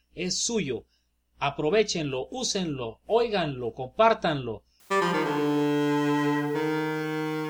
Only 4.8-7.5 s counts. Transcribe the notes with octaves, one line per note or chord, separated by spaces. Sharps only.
G3
F3
D#3
D3
D#3